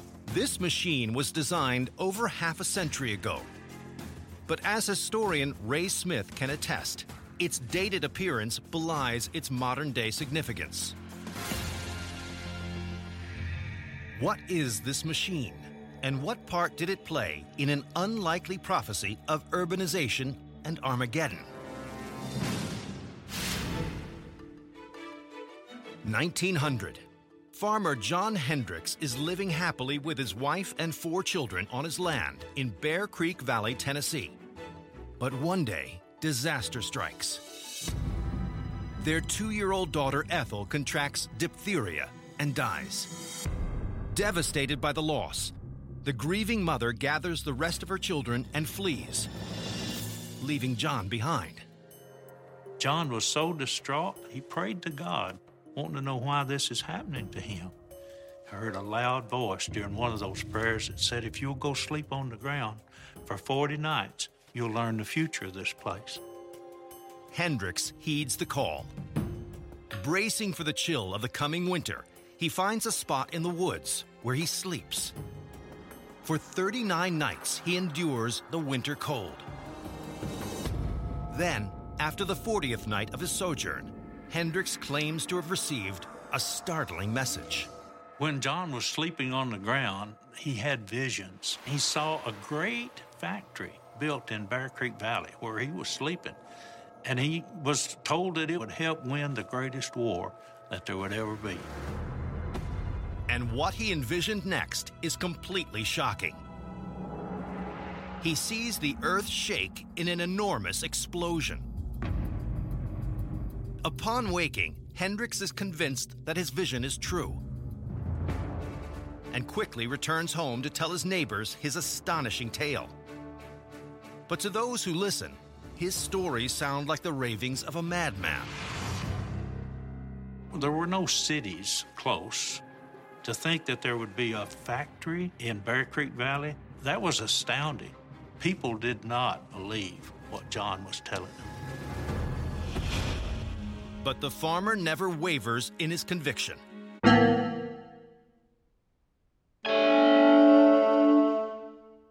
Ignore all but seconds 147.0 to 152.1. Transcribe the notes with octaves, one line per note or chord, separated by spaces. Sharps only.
C#2 A2 E3 A#3 B3
G2 A3 D4 C#5 G#5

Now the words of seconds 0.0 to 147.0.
This machine was designed over half a century ago. But as historian Ray Smith can attest, its dated appearance belies its modern day significance. What is this machine? And what part did it play in an unlikely prophecy of urbanization and Armageddon? 1900. Farmer John Hendrix is living happily with his wife and four children on his land in Bear Creek Valley, Tennessee. But one day, disaster strikes. Their two year old daughter Ethel contracts diphtheria and dies. Devastated by the loss, the grieving mother gathers the rest of her children and flees, leaving John behind. John was so distraught, he prayed to God, wanting to know why this is happening to him. I heard a loud voice during one of those prayers that said, If you'll go sleep on the ground for 40 nights, you'll learn the future of this place. Hendrix heeds the call. Bracing for the chill of the coming winter, he finds a spot in the woods where he sleeps. For 39 nights, he endures the winter cold. Then, after the 40th night of his sojourn, Hendrix claims to have received a startling message. When John was sleeping on the ground, he had visions. He saw a great factory built in Bear Creek Valley where he was sleeping. And he was told that it would help win the greatest war that there would ever be. And what he envisioned next is completely shocking. He sees the earth shake in an enormous explosion. Upon waking, Hendrix is convinced that his vision is true and quickly returns home to tell his neighbors his astonishing tale. But to those who listen, his stories sound like the ravings of a madman. There were no cities close. To think that there would be a factory in Bear Creek Valley, that was astounding. People did not believe what John was telling them. But the farmer never wavers in his conviction.